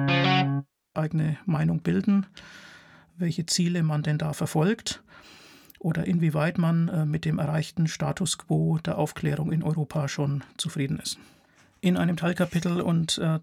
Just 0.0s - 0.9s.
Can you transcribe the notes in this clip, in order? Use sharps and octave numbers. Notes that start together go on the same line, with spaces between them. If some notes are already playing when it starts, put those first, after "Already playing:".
Already playing: C#3
F3
F#3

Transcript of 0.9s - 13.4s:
eigene Meinung bilden, welche Ziele man denn da verfolgt oder inwieweit man äh, mit dem erreichten Status quo der Aufklärung in Europa schon zufrieden ist. In einem Teilkapitel und äh,